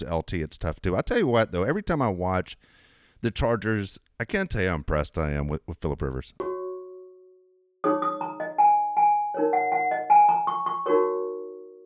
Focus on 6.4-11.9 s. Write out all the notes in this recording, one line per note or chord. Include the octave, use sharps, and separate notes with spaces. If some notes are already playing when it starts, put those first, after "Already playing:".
Already playing: F#4 C#5 C#6
D#4 G#4 C#5 D#6
D#6
A#5
D#5
G#5
G#5
D#4 A#4 C#5
F#5
F#5
D#5
G#5
A#5
C#6
C#6
D#4 F#4 A#4 C#5 C#6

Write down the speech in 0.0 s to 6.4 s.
LT. It's tough too. I tell you what, though, every time I watch the Chargers, I can't tell you how impressed I am with, with Philip Rivers.